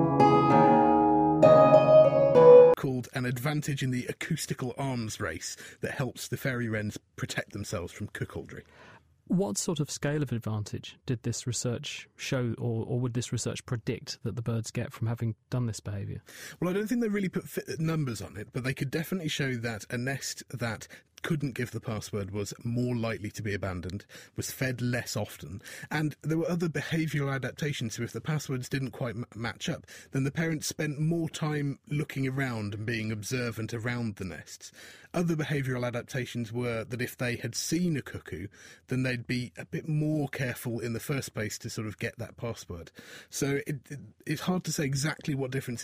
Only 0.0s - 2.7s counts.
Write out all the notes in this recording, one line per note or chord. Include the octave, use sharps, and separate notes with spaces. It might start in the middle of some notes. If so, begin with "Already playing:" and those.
Already playing: E2 C#3 E3
G#4
D#2 D#3
D#2 C#3 E3 D#5
D#5
C#5
D#2 C#3 E3 B4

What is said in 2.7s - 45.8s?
called an advantage in the acoustical arms race that helps the fairy wrens protect themselves from cuckoldry. What sort of scale of advantage did this research show, or, or, would this research predict that the birds get from having done this behaviour? Well, I don't think they really put numbers on it, but they could definitely show that a nest that couldn't give the password was more likely to be abandoned, was fed less often, and there were other behavioural adaptations. So if the passwords didn't quite m- match up, then the parents spent more time looking around and being observant around the nests. Other behavioural adaptations were that if they had seen a cuckoo, then they'd be a bit more careful in the first place to sort of get that password. So it, it, it's hard to say exactly what difference